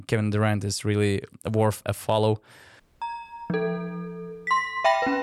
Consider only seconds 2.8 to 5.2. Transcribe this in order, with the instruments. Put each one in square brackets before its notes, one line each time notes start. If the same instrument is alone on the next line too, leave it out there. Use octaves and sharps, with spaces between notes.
[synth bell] A#5
F3 A4
C6 B6
E5 G5 B5 A#6
C#4 B4